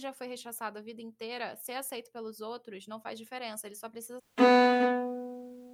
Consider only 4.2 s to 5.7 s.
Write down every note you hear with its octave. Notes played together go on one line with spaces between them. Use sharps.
B3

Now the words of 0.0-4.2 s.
já foi rechaçado a vida inteira, ser aceito pelos outros não faz diferença. Ele só precisa